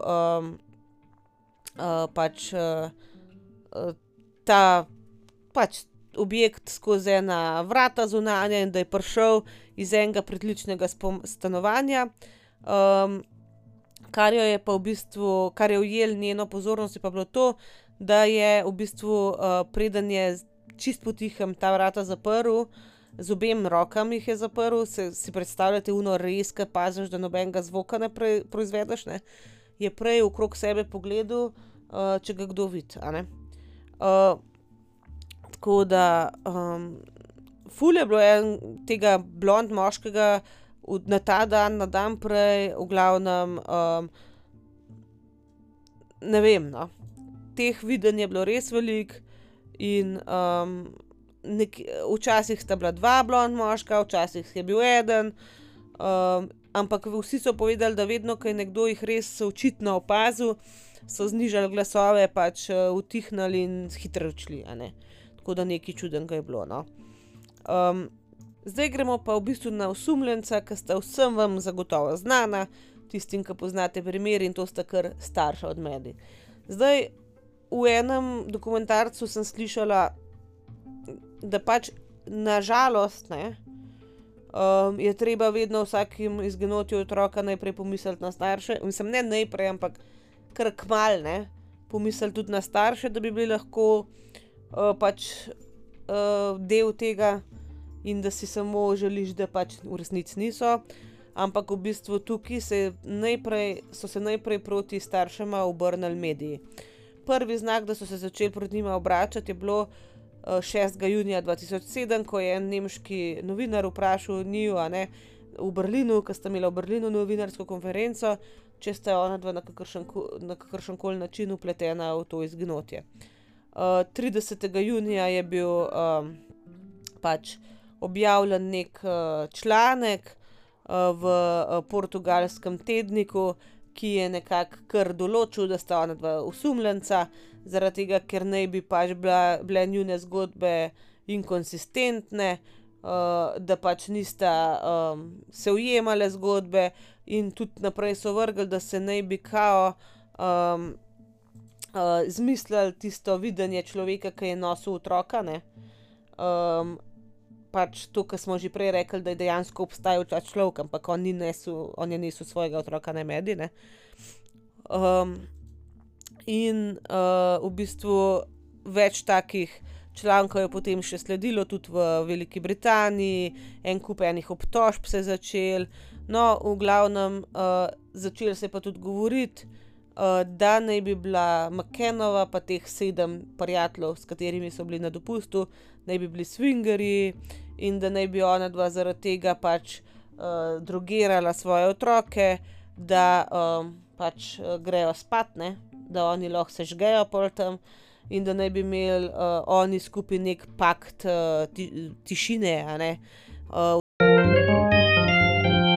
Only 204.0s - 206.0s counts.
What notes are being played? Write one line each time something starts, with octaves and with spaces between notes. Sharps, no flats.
F3 A#4
C5
G2
C#5
G#3
G2 D#5
F3
F5
G2
F3 G5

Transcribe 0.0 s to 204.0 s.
um, uh, pač, uh, ta pač objekt skozi ena vrata zunanja in da je prišel iz enega predličnega stanovanja. Um, kar je pa v bistvu, kar je ujel njeno pozornost, je pa bilo to, da je v bistvu uh, preden je čist potihem ta vrata zaprl, z obem rokami jih je zaprl, se, si predstavljate uno res, ki paziš, da nobenega zvoka ne pre, proizvedeš, ne? je prej okrog sebe pogledal, uh, če ga kdo vidi. Uh, tako da, um, ful je bilo en tega blond moškega na ta dan, na dan prej, v glavnem, um, ne vem. No. Teh videnj je bilo res veliko, in um, nek, včasih sta bila dva blond moška, včasih je bil eden. Um, ampak vsi so povedali, da vedno, ko je nekdo jih res očitno opazil, so znižali glasove, pač uh, utihnili in hitro odšli. Tako da nekaj čudenega je bilo. No. Um, zdaj gremo pa v bistvu na osumljenca, ki sta vsem vam zagotovo znana, tistim, ki poznate primer in to sta kar starša od meni. Zdaj, v enem dokumentarcu sem slišala, da pač nažalost ne, um, je treba vedno vsakim izginotju otroka najprej pomisliti na starše. Mislim, ne najprej, ampak kar kmal ne, pomisliti tudi na starše, da bi bili lahko pač uh, del tega in da si samo želiš, da pač v resnici niso. Ampak v bistvu tukaj se najprej, so se najprej proti staršema obrnili mediji. Prvi znak, da so se začeli proti njima obračati, je bilo 6. Eh, junija 2007, ko je en nemški novinar vprašal njiju v Berlinu, ki sta imela v Berlinu novinarsko konferenco, če sta ona dva na kakršen koli način upletena v to izginotje. 30. junija je bil um, pač objavljen nek uh, članek uh, v uh, portugalskem tedniku, ki je nekako kar določil, da sta ona dva usumljenca, zaradi tega, ker naj bi pač bila, bile njune zgodbe inkonsistentne, uh, da pač nista um, se ujemale zgodbe, in tudi naprej so vrgli, da se naj bi kao. Um, Uh, Zmislili tisto videnje človeka, ki je nosil otroka. Um, pač to, kar smo že prej rekli, da je dejansko obstajal ta človek, ampak on, nesu, on je nesel svojega otroka na medije. Um, in uh, v bistvu več takih člankov je potem še sledilo, tudi v Veliki Britaniji, en kup enih obtožb se je začel. No, v glavnem, uh, začel se je pa tudi govoriti. Uh, da naj bi bila Makenova, pa teh sedem prijateljev, s katerimi so bili na dopustu, naj bi bili swingeri, in da naj bi ona dva zaradi tega pač uh, drugirala svoje otroke, da um, pač uh, grejo spat, ne? da oni lahko se žgejo pol tam. In da naj bi imeli uh, oni skupaj nek pakt uh, ti, tišine, uh,